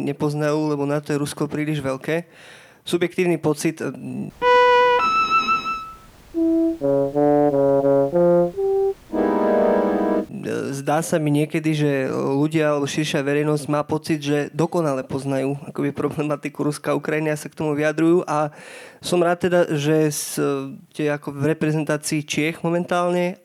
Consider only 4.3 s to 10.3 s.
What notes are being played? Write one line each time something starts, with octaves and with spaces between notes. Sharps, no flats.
B4
E6
E4
C#3
D3
C#3
C#3
F3
G4
G3 G#3 A#3 B3 D#4 E4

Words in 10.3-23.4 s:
zdá sa mi niekedy, že ľudia alebo širšia verejnosť má pocit, že dokonale poznajú akoby problematiku Ruska a Ukrajiny a sa k tomu vyjadrujú a som rád teda, že ste ako v reprezentácii Čiech momentálne.